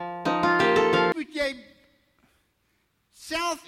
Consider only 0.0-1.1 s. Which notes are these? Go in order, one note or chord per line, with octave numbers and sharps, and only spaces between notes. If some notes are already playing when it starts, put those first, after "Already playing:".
Already playing: F3
F3 D#4
F4
A#3 G4
A4
F3 F5